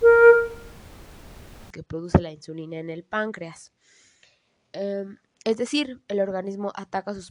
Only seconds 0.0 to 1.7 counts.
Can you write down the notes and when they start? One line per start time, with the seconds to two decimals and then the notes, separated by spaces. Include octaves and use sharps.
0.03 A#4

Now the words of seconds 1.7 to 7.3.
que produce la insulina en el páncreas. Em, es decir, el organismo ataca sus